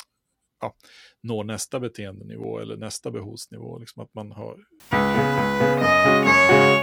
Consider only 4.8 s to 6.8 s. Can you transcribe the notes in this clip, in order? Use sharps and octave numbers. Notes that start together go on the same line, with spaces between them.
C#2 B4
C#3 B3
C#2
C#3 B3
F#2 D#5
C#3 G#3 C#4 F#4
F#2 C#5
C#3 G#3 C#4 F#4